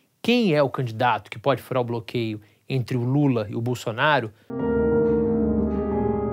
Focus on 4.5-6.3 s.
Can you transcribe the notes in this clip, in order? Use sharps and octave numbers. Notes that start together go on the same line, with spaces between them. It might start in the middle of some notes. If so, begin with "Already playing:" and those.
Already playing: C3 A#3
D2 A#4
D#3
D2 A#4
D3
D2
G#3
G#3 G4
G#4
G#3 G4
A#2 G#4
A#2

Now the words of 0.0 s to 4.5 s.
quem é o candidato que pode furar o bloqueio entre o Lula e o Bolsonaro,